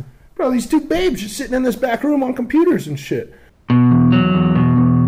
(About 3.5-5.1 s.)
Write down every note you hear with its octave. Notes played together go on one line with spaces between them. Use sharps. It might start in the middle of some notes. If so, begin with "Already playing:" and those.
B2
E2
F#3
E2
B2
E2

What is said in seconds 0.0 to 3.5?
Bro, these two babes just sitting in this back room on computers and shit.